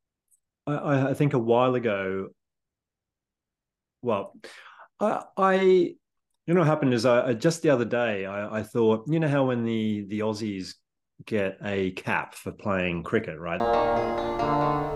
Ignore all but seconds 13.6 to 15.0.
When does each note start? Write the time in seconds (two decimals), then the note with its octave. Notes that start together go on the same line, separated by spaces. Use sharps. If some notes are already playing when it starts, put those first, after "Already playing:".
Already playing: A#2 A#3
13.73 D#3
13.96 A#2 G#4
14.18 D4
14.39 D3 A#3
14.61 D#3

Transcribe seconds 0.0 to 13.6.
I, I think a while ago, well, I, I you know what happened is I just the other day I, I thought you know how when the the Aussies get a cap for playing cricket, right?